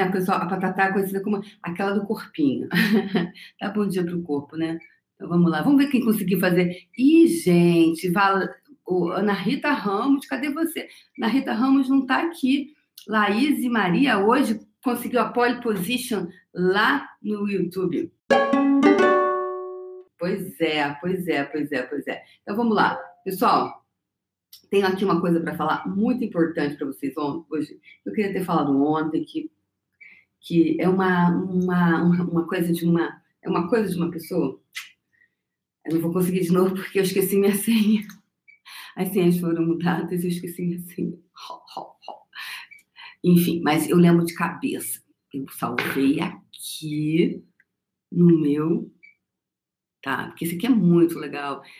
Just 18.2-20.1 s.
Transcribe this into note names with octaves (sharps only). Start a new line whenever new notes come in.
C#5 G5
C#4
D4 G4
F#4 D5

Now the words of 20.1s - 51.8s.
Pois é, pois é, pois é, pois é. Então vamos lá. Pessoal, tenho aqui uma coisa para falar muito importante para vocês hoje. Eu queria ter falado ontem que que é uma, uma, uma coisa de uma. É uma coisa de uma pessoa. Eu não vou conseguir de novo porque eu esqueci minha senha. As senhas foram mudadas e eu esqueci minha senha. Enfim, mas eu lembro de cabeça. Eu salvei aqui no meu. Tá? Porque isso aqui é muito legal.